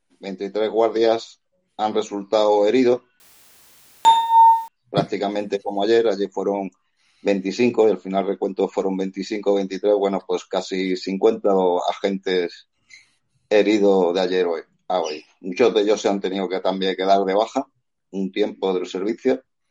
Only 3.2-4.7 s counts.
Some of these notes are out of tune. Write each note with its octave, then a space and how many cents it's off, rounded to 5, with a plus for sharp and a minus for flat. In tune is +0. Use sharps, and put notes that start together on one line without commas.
A#5 -40